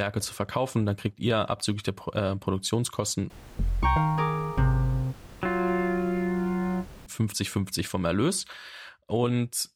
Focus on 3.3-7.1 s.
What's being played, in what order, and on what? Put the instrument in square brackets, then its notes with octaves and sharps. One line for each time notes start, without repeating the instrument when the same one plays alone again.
[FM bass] F1
[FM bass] C2 [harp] G5 A#5 C#6
[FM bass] D#3 [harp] F5
[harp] G#4 A#4 D6
[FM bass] G#1 [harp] C3
[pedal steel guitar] F#3 F4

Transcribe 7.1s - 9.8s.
50-50 vom Erlös. Und